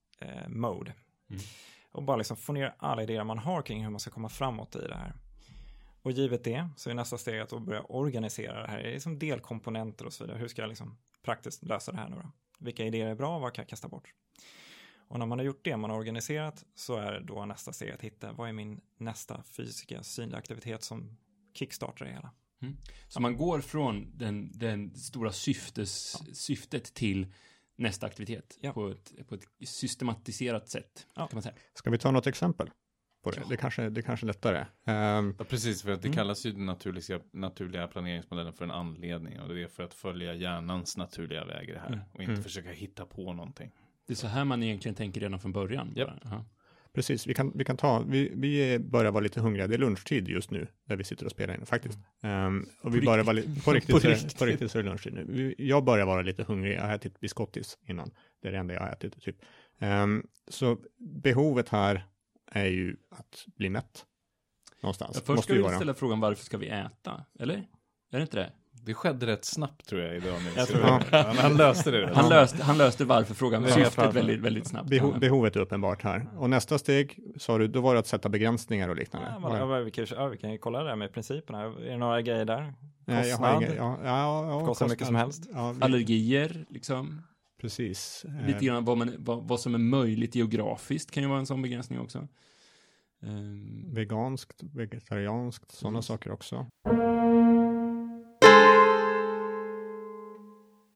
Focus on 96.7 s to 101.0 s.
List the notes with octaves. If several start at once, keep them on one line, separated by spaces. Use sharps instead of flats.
A#3
G#3 A4 C5